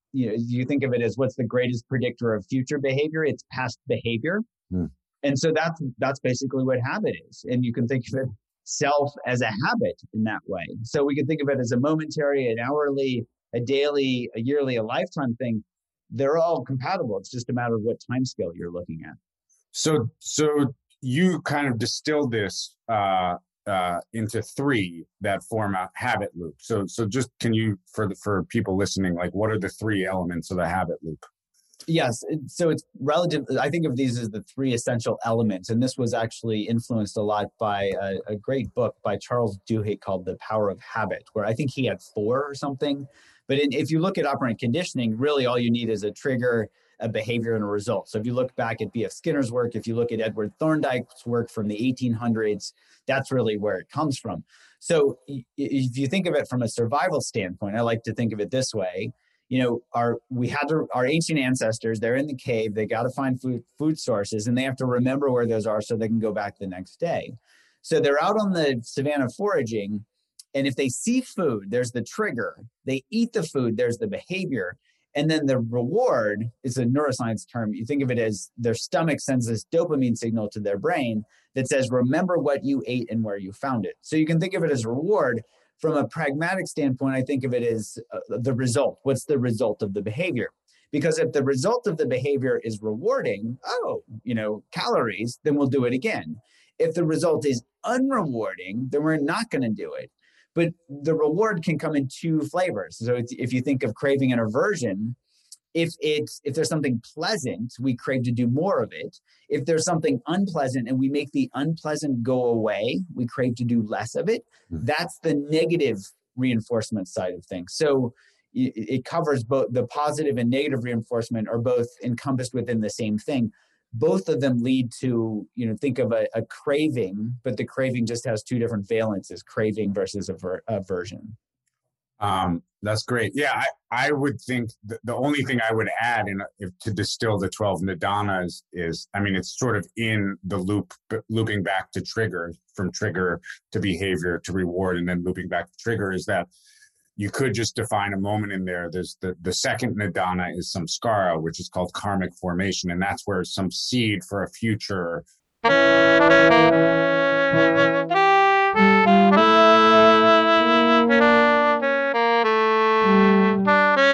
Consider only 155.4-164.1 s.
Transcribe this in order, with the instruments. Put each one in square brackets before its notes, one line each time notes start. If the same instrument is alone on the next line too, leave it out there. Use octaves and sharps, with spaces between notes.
[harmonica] A#3
[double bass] E3 [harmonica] C#4
[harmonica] D4
C#4
A#3
C#4
[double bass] E3
[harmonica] F4
G4
[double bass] G3 [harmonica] A4
[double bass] G3 [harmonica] F4
[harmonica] D4
[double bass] A3 [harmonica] E4
[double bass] A#3
[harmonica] C#4
D4
C#4
A#3
A3
[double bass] G3
[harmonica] D4
C#4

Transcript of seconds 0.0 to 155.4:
you know, you think of it as what's the greatest predictor of future behavior? It's past behavior. Mm. And so that's that's basically what habit is. And you can think of it self as a habit in that way. So we can think of it as a momentary, an hourly, a daily, a yearly, a lifetime thing. They're all compatible. It's just a matter of what time scale you're looking at. So so you kind of distilled this uh, uh, into three that form a habit loop. So, so just can you for the, for people listening, like what are the three elements of the habit loop? Yes. So it's relative. I think of these as the three essential elements. And this was actually influenced a lot by a, a, great book by Charles Duhigg called The Power of Habit, where I think he had four or something. But in, if you look at operant conditioning, really all you need is a trigger, a behavior, and a result. So if you look back at B.F. Skinner's work, if you look at Edward Thorndike's work from the 1800s, that's really where it comes from. So if you think of it from a survival standpoint, I like to think of it this way you know our we had to our ancient ancestors they're in the cave they got to find food food sources and they have to remember where those are so they can go back the next day. So they're out on the savannah foraging and if they see food there's the trigger. They eat the food there's the behavior and then the reward is a neuroscience term. You think of it as their stomach sends this dopamine signal to their brain that says remember what you ate and where you found it. So you can think of it as reward from a pragmatic standpoint, I think of it as uh, the result. What's the result of the behavior? Because if the result of the behavior is rewarding, oh, you know, calories, then we'll do it again. If the result is unrewarding, then we're not going to do it. But the reward can come in two flavors. So if you think of craving and aversion, if it's if there's something pleasant we crave to do more of it. If there's something unpleasant and we make the unpleasant go away we crave to do less of it. Mm-hmm. that's the negative reinforcement side of things. So it covers both the positive and negative reinforcement are both encompassed within the same thing. Both of them lead to you know think of a, a craving but the craving just has two different valences craving versus aver- aversion um, that's great. Yeah, I, I would think the, only thing I would add in if, to distill the 12 nidanas is, I mean, it's sort of in the loop, looping back to trigger, from trigger to behavior to reward, and then looping back to trigger is that you could just define a moment in there. There's the, the second nidana is samskara, which is called karmic formation. And that's where some seed for a future